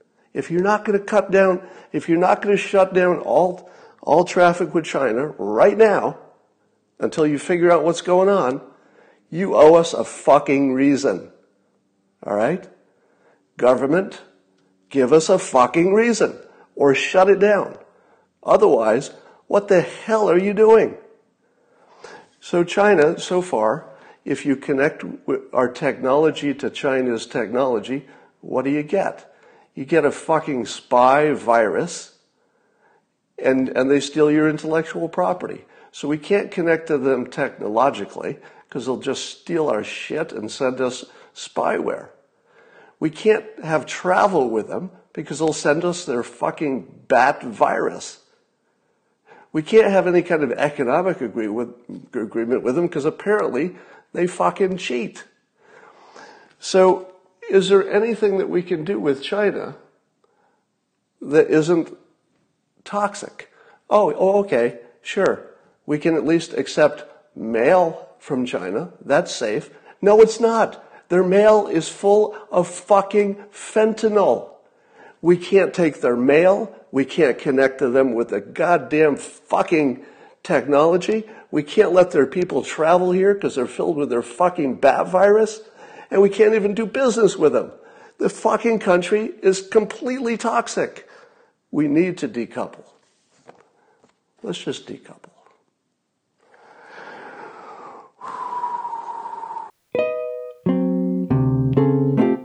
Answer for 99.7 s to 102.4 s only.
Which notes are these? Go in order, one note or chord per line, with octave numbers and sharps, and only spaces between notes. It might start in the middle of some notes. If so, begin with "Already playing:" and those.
B4 D#5
F#3 C4
D2 C3
C#3 C4 C#4 G#4 A4
A3 B3 C4 D4 F4 G4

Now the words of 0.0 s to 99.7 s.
If you're not going to cut down, if you're not going to shut down all, all traffic with China right now, until you figure out what's going on, you owe us a fucking reason. All right? Government, give us a fucking reason or shut it down. Otherwise, what the hell are you doing? So China, so far, if you connect our technology to China's technology, what do you get? You get a fucking spy virus and, and they steal your intellectual property. So we can't connect to them technologically because they'll just steal our shit and send us spyware. We can't have travel with them because they'll send us their fucking bat virus. We can't have any kind of economic agree with, agreement with them because apparently they fucking cheat. So, is there anything that we can do with China that isn't toxic? Oh, oh, okay, sure. We can at least accept mail from China. That's safe. No, it's not. Their mail is full of fucking fentanyl. We can't take their mail. We can't connect to them with the goddamn fucking technology. We can't let their people travel here because they're filled with their fucking bat virus. And we can't even do business with them. The fucking country is completely toxic. We need to decouple. Let's just decouple.